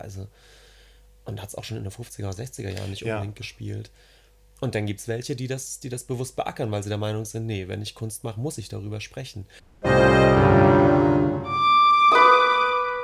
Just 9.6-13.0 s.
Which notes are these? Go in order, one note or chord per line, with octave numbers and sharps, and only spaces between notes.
C2 A2 G3 C#4 F4 C5 D#5 G#5
D2 G2 C#3 F#3 F4
D6
B4 C#6 D#6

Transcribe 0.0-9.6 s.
Also und hat es auch schon in den 50er oder 60er Jahren nicht Ja. unbedingt gespielt. Und dann gibt es welche, die das, die das bewusst beackern, weil sie der Meinung sind, nee, wenn ich Kunst mache, muss ich darüber sprechen.